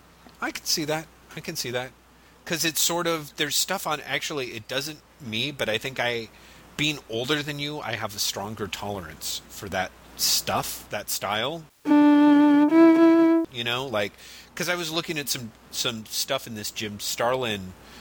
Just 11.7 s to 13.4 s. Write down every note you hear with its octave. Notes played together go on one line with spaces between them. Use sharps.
D4
E4
E4